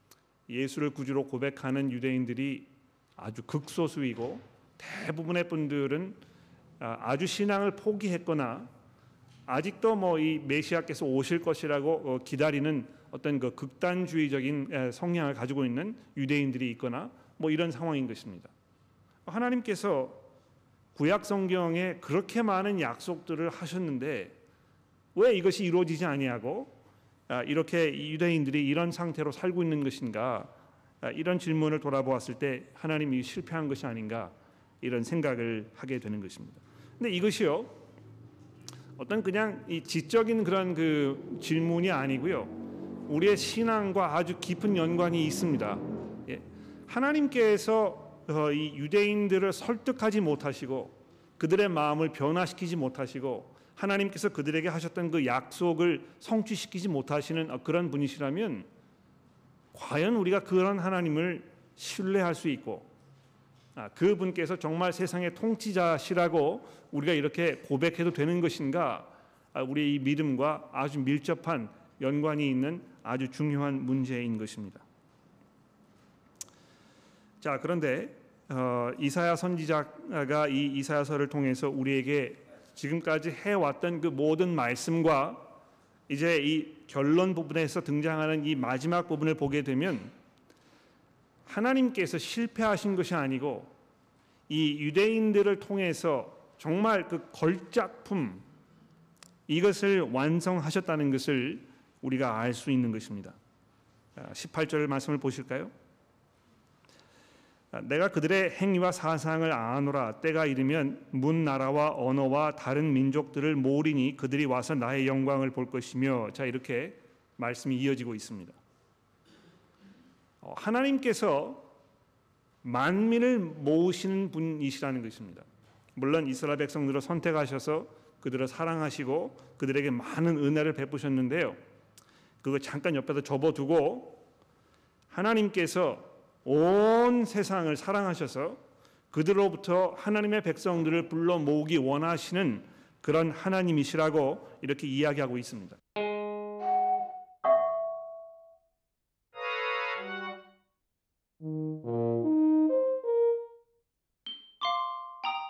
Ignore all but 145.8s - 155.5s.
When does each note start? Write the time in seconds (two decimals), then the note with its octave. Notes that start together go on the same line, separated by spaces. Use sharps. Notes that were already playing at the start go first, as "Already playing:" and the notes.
145.96 G#3
146.61 F#5
147.44 E5 F#5 C#6 D#6
149.35 A4 B4 C#5 F5 A#5 D#6
149.97 G3 F#4 F#5
151.41 D#3
151.84 A#2
152.23 D#4
152.70 C5
153.04 A#4
154.26 G7
154.61 F5 C6 D6
155.24 G5 A#5 D#6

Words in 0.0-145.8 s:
예수를 구주로 고백하는 유대인들이 아주 극소수이고 대부분의 분들은 아, 아주 신앙을 포기했거나 아직도 뭐이 메시아께서 오실 것이라고 어, 기다리는 어떤 그 극단주의적인 성향을 가지고 있는 유대인들이 있거나 뭐 이런 상황인 것입니다. 하나님께서 구약 성경에 그렇게 많은 약속들을 하셨는데 왜 이것이 이루어지지 아니하고 아, 이렇게 유대인들이 이런 상태로 살고 있는 것인가 아, 이런 질문을 돌아보았을 때 하나님이 실패한 것이 아닌가 이런 생각을 하게 되는 것입니다. 근데 이것이요 어떤 그냥 이 지적인 그런 그 질문이 아니고요 우리의 신앙과 아주 깊은 연관이 있습니다. 예. 하나님께서 어, 이 유대인들을 설득하지 못하시고 그들의 마음을 변화시키지 못하시고 하나님께서 그들에게 하셨던 그 약속을 성취시키지 못하시는 그런 분이시라면 과연 우리가 그런 하나님을 신뢰할 수 있고 아, 그분께서 정말 세상의 통치자시라고 우리가 이렇게 고백해도 되는 것인가? 아, 우리의 이 믿음과 아주 밀접한 연관이 있는 아주 중요한 문제인 것입니다. 자 그런데 어, 이사야 선지자가 이 이사야서를 통해서 우리에게 지금까지 해왔던 그 모든 말씀과 이제 이 결론 부분에서 등장하는 이 마지막 부분을 보게 되면 하나님께서 실패하신 것이 아니고 이 유대인들을 통해서 정말 그 걸작품 이것을 완성하셨다는 것을 우리가 알수 있는 것입니다. 18절 말씀을 보실까요? 내가 그들의 행위와 사상을 아노라 때가 이르면 문 나라와 언어와 다른 민족들을 모으리니 그들이 와서 나의 영광을 볼 것이며 자 이렇게 말씀이 이어지고 있습니다. 어, 하나님께서 만민을 모으시는 분이시라는 것입니다. 물론 이스라엘 백성들을 선택하셔서 그들을 사랑하시고 그들에게 많은 은혜를 베푸셨는데요. 그거 잠깐 옆에서 접어두고 하나님께서 온 세상을 사랑하셔서 그들로부터 하나님의 백성들을 불러 모으기 원하시는 그런 하나님이시라고 이렇게 이야기하고 있습니다.